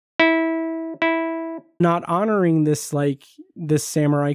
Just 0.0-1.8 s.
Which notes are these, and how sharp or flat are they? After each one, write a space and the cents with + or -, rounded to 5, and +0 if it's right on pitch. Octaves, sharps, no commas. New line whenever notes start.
E4 -20
E4 -10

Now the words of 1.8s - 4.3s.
not honoring this like this samurai